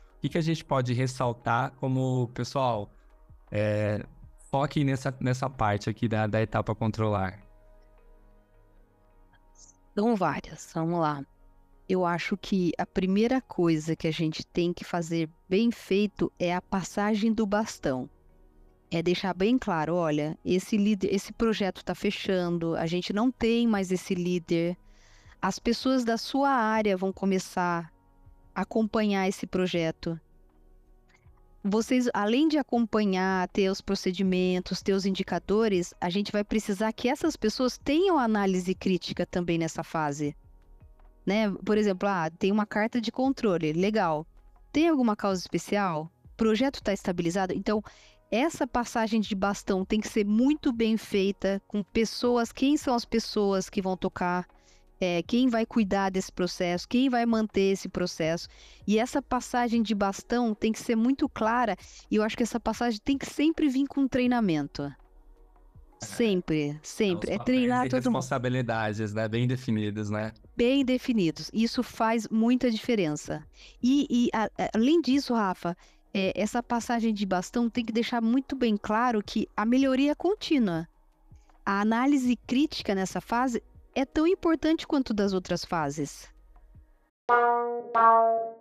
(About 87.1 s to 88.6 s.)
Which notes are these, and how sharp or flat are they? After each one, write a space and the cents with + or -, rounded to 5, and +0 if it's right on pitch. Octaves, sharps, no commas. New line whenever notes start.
A#3 +40
A#3 -45